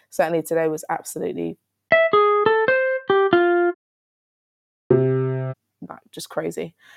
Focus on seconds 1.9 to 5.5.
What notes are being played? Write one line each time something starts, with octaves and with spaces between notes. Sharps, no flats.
E5
G#4
A4
C5
G4
F4
C3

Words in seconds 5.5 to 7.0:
like, just crazy.